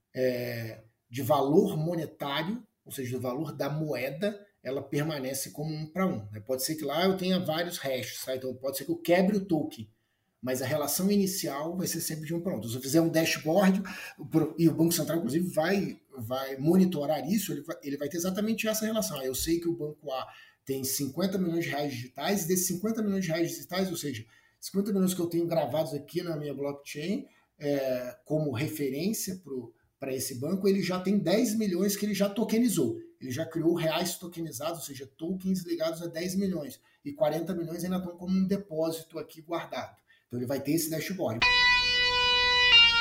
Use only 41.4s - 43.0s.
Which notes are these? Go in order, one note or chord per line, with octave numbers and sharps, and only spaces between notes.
B4
A#4